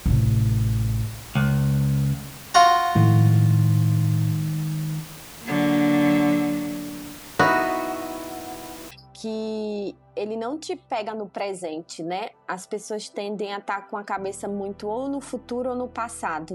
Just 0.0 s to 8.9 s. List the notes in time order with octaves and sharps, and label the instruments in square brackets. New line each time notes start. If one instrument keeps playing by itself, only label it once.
[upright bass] A1 C3
[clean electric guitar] C#2
[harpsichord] F4 F#4 A#5
[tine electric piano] A2 [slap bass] D#3 F3 G#3
[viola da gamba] D3 F#3 A#3
[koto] B3 D#4 E4 F#4